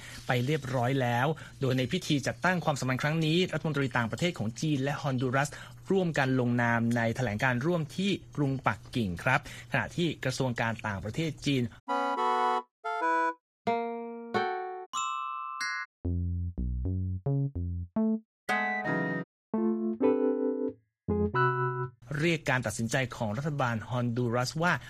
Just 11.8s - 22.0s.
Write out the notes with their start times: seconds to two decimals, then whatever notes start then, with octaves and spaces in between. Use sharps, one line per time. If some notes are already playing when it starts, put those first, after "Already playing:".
11.89 B3 C#4 B5
12.17 B3 F#4 A4 B5
12.85 A4 F5
13.01 E4 B4
13.67 A#3
14.34 F#4 A4 G5
14.93 C6 D6 E6 E7
15.61 F#6 G#6 A#6 C7
16.05 F2
16.58 B1
16.85 F#2
17.26 C#3
17.56 F2
17.96 A3
18.49 G#3 A3 F#5 B6
18.85 C#3 E3 F#3 D#4 A#6
19.54 A3 F4
20.00 C4 D4 G4 A4 B4
21.08 F2 G#3 G#4
21.34 C3 F#4 B5 E6 F#6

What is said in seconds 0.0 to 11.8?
ไปเรียบร้อยแล้วโดยในพิธีจัดตั้งความสัมพันธ์ครั้งนี้ รัฐมนตรีต่างประเทศของจีนและฮอนดูรัสร่วมกันลงนามในแถลงการร่วมที่กรุงปักกิ่งครับขณะที่กระทรวงการต่างประเทศจีน